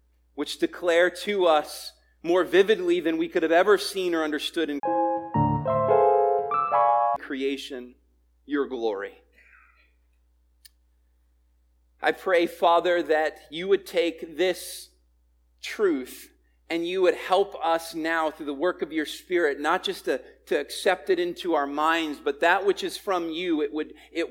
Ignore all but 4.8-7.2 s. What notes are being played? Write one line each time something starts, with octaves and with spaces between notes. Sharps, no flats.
E4 C5 G#5
D#2 A2 D3 A3 A#5
C5 E5 C6
G#4 A4 B4 C5 F5 G#5
D6 E6
D5 F5 G#5 B5 C#6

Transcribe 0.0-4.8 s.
which declare to us more vividly than we could have ever seen or understood in